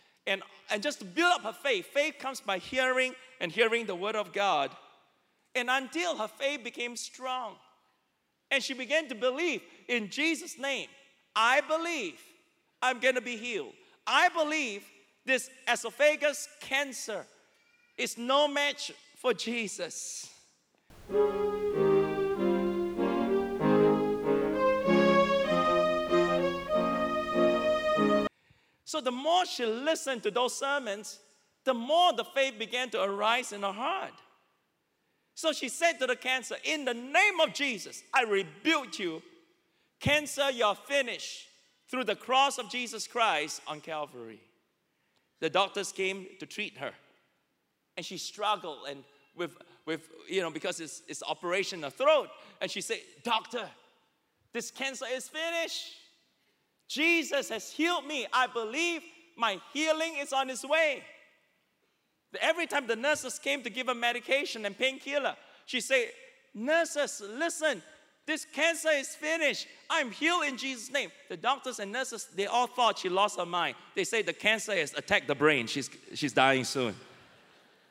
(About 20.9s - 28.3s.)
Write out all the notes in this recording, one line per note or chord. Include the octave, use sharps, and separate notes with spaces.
G3 C#4 G#4
D#3 G#3 C4 G4
G3 C4 F4
G3 A#3 C#4 F4
G4
D#3 G#3 C4 G#4
D#3 G#3 C#4
C5
F3 G#3 C#4 C#5
F3 C4 D#5
F3 C4 D#5
C#5
F3 A#3 C#4 D#5
F3 A#3 C#4
D#3 G#3 C#4